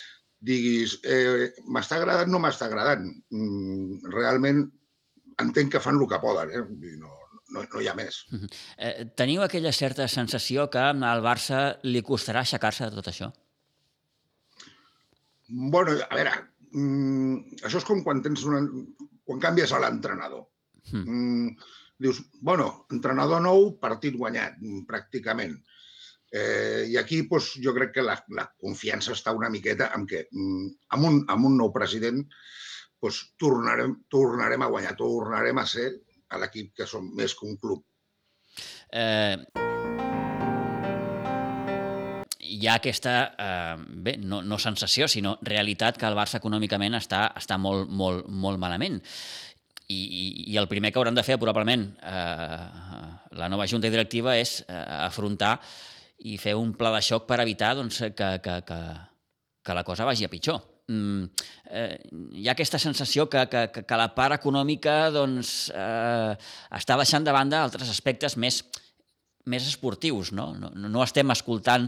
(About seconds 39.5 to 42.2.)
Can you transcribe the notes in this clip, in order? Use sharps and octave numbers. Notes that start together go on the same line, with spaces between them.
A#1 A#2 A#4
A#1 A#2
C4
G#1 G#2
A#1 A#2 G4
G3
C4
G3